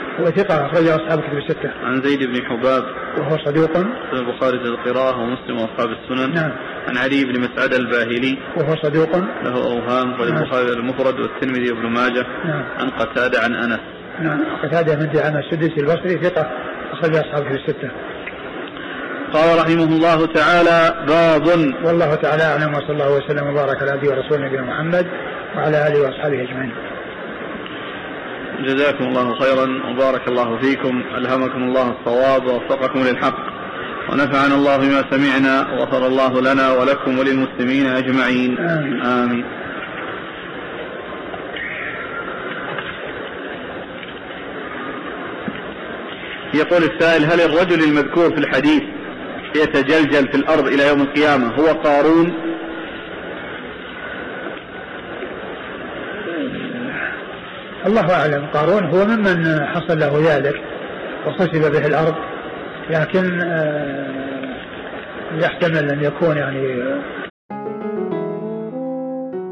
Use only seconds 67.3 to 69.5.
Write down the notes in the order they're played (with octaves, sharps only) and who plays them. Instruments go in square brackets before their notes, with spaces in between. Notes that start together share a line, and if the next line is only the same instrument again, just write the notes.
[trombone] C#3 [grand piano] G#3 G#4
[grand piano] A3 A4
[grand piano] G#3 G#4 [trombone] A3
[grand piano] F#3 F#4
[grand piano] E3 E4 [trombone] G#3
[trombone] A3
C4
[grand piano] F#3 F#4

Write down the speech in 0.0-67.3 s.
وثقة أخرج أصحاب كتب الستة. عن زيد بن حباب وهو صدوق. البخاري في القراءة ومسلم وأصحاب السنن. نعم. عن علي بن مسعد الباهلي. وهو صدوق. له أوهام نعم. البخاري المفرد والترمذي وابن ماجه. نعم. عن قتادة عن أنس. نعم قتادة بن دعامة السدسي البصري ثقة أخرج أصحاب كتب الستة. قال رحمه الله تعالى باب والله تعالى أعلم وصلى الله وسلم وبارك على عبده ورسوله نبينا محمد وعلى آله وأصحابه أجمعين. جزاكم الله خيرا وبارك الله فيكم ألهمكم الله الصواب ووفقكم للحق ونفعنا الله بما سمعنا وغفر الله لنا ولكم وللمسلمين أجمعين آمين, آمين. يقول السائل هل الرجل المذكور في الحديث يتجلجل في الأرض إلى يوم القيامة هو قارون. الله أعلم قارون هو ممن حصل له ذلك وخسف به الأرض لكن آه، يحتمل أن يكون يعني